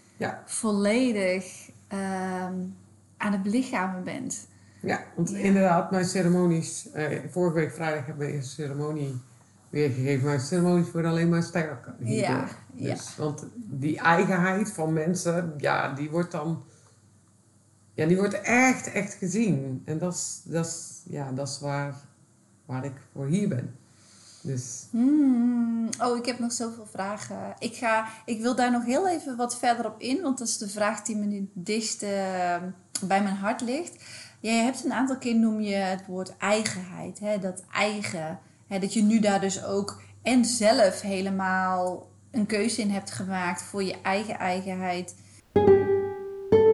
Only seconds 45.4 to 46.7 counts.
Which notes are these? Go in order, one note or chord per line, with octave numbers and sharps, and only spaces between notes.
G#4
G4
A4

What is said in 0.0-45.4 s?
ja. volledig ehm, aan het belichamen bent. Ja, want Ja. inderdaad, mijn ceremonies... eh, vorige week vrijdag heb ik een ceremonie weergegeven. Mijn ceremonies worden alleen maar sterker hierdoor. Ja, ja. Dus, Want die eigenheid van mensen, ja, die wordt dan... Ja, die wordt echt, echt gezien. En dat is, dat is, ja, dat is waar, waar ik voor hier ben. Dus Hmm, Oh, ik heb nog zoveel vragen. Ik, ga, ik wil daar nog heel even wat verder op in, want dat is de vraag die me het dichtst eh, bij mijn hart ligt. Jij hebt een aantal keer noem je het woord eigenheid, hè? dat eigen. Hè? Dat je nu daar dus ook en zelf helemaal een keuze in hebt gemaakt voor je eigen eigenheid